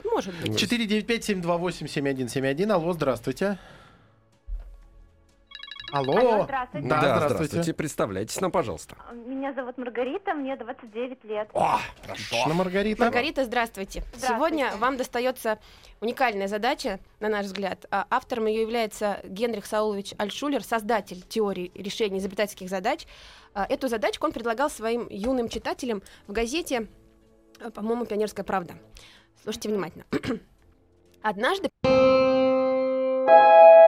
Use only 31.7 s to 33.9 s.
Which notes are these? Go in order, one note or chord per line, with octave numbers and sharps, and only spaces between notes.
C4 D#6
E5 G#5